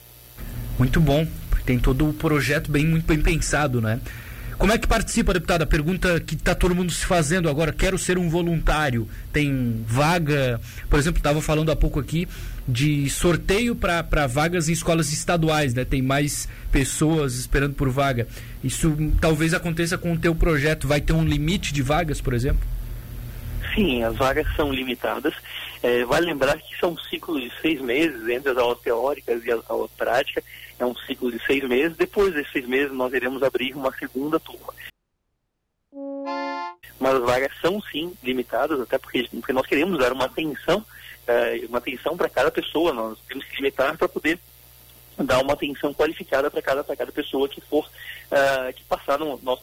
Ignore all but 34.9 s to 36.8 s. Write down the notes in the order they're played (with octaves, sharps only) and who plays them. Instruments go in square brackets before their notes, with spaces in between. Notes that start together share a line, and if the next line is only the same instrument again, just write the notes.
[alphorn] C#4
[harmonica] F4 A5